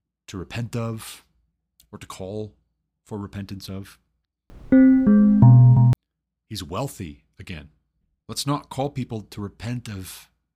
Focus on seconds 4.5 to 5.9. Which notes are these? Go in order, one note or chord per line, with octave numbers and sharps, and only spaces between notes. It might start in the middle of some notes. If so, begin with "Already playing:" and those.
C4
G#3
B2
B2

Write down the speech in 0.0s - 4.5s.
to repent of or to call for repentance of.